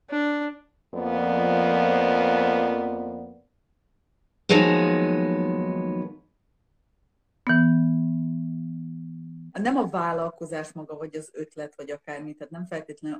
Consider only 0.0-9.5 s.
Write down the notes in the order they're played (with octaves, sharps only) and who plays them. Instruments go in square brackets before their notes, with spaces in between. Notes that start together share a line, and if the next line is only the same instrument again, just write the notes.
[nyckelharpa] D4
[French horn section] F2 F3 A#3 B3 D5
[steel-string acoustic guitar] D#2 D#3 F3 F#3 G#3 B3
[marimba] E3 B3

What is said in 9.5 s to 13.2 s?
nem a vállalkozás maga, vagy az ötlet, vagy akármi, tehát nem feltétlenül